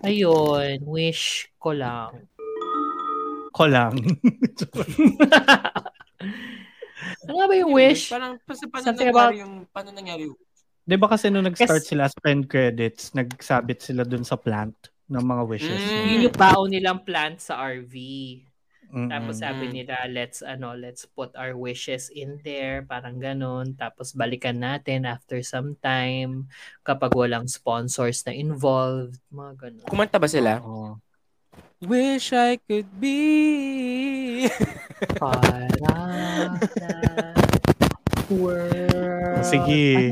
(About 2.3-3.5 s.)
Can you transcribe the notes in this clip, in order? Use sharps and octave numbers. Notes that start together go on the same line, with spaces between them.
A4
F4
D#6
D4 E6
F4
D#6
A4
D4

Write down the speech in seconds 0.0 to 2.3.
ayun, wish ko lang.